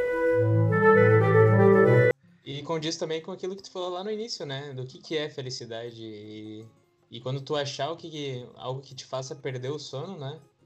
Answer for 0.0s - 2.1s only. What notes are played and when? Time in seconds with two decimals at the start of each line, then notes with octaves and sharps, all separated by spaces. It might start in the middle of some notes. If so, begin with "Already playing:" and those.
Already playing: B4
0.11 E4
0.31 A2
0.50 E3
0.68 G3 A4
0.82 A4
0.88 A2
0.94 B4
1.07 E3 A4
1.20 G4
1.26 A2
1.33 A4
1.45 G3 A4
1.58 G4
1.65 A2
1.71 A4
1.84 B2 B4